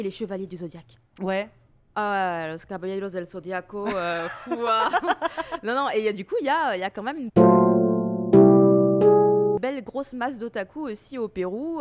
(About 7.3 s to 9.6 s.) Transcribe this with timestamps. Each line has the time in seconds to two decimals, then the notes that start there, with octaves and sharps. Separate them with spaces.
7.36 A#2 F#3 A3 F4 A4 C5
8.33 C3 G3 E4 G4
9.01 G#4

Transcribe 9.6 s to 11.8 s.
belle grosse masse d'otaku aussi au Pérou.